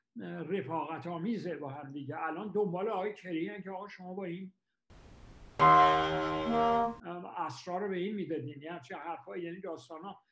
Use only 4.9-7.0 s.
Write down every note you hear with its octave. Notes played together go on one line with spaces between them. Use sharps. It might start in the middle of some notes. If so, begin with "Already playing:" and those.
D#2 C6
A#3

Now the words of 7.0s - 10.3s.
اسرار رو به این می‌دادین یعنی چه حرفا یعنی داستان